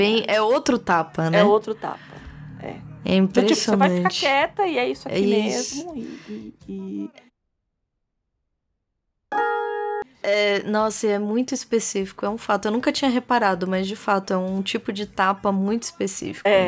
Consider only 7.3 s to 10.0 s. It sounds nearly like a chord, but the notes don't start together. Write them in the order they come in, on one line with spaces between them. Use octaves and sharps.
G#5 G#4 A#4